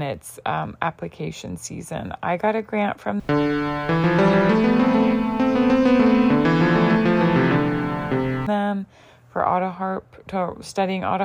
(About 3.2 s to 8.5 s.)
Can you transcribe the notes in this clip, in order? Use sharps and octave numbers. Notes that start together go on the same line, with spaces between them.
D3
E3
F3
G3
G3
A3
B3
C4
A3
C4
B3
C4
B3
A3
D3
E3
F3
A3
A3
F3
E3
C3
D3
C3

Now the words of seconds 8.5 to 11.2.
them for auto harp, studying auto